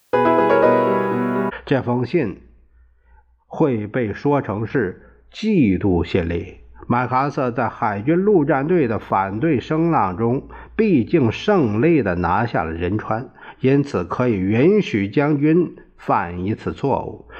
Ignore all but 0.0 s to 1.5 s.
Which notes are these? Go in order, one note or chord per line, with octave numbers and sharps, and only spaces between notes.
B2 G#4 B4
E4 G#4
G3 G#4 B4
A#4 C#5
B2 B4 D#5
G3
B2
G3